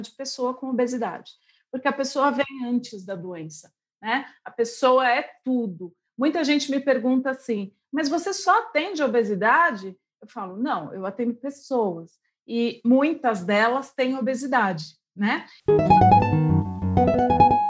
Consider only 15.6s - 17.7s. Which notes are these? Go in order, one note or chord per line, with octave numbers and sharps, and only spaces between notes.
D#3 G#4
E5
F#3 G#5
G#2 F#5
G#5
B3
A5
D#3
F#2
F#2
F#2
B3 F#5
E5
B3 F#5
E2 G#5
G#5
G#5